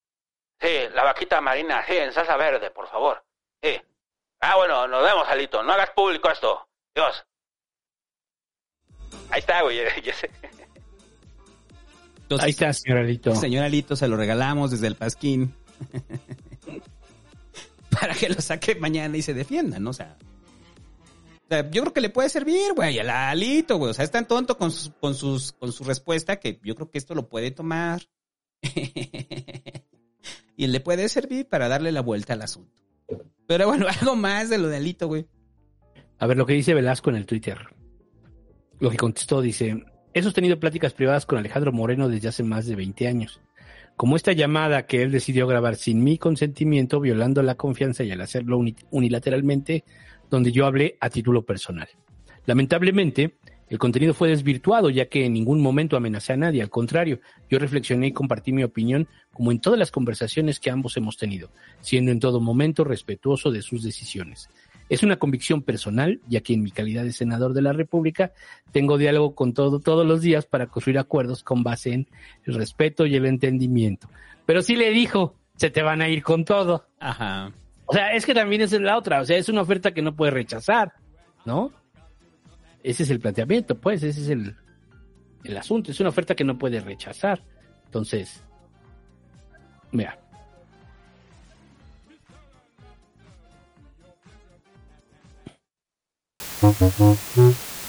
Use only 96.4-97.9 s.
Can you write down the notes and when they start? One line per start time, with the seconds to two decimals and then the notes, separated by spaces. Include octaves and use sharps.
96.63 G#2
96.81 F#2
97.00 G#2
97.37 B2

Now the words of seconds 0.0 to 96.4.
sí, la vaquita marina, sí, en salsa verde, por favor. Sí. Ah, bueno, nos vemos, Alito. No hagas público esto. Dios. Ahí está, güey. Entonces, Ahí está, señor Alito. Señor Alito, se lo regalamos desde el Pasquín. Para que lo saque mañana y se defienda, ¿no? O sea, yo creo que le puede servir, güey, al Alito, güey. O sea, es tan tonto con, sus- con, sus, con su respuesta que yo creo que esto lo puede tomar y le puede servir para darle la vuelta al asunto. Pero bueno, algo más de lo de Alito, güey. A ver, lo que dice Velasco en el Twitter. Lo que contestó dice, he sostenido pláticas privadas con Alejandro Moreno desde hace más de 20 años. Como esta llamada que él decidió grabar sin mi consentimiento, violando la confianza y al hacerlo uni- unilateralmente, donde yo hablé a título personal. Lamentablemente, el contenido fue desvirtuado ya que en ningún momento amenacé a nadie, al contrario, yo reflexioné y compartí mi opinión como en todas las conversaciones que ambos hemos tenido, siendo en todo momento respetuoso de sus decisiones. Es una convicción personal, ya que en mi calidad de senador de la República tengo diálogo con todo todos los días para construir acuerdos con base en el respeto y el entendimiento. Pero sí le dijo, se te van a ir con todo. Ajá. O sea, es que también esa es la otra, o sea, es una oferta que no puedes rechazar, ¿no? Ese es el planteamiento, pues, ese es el, el asunto, es una oferta que no puedes rechazar. Entonces, mira,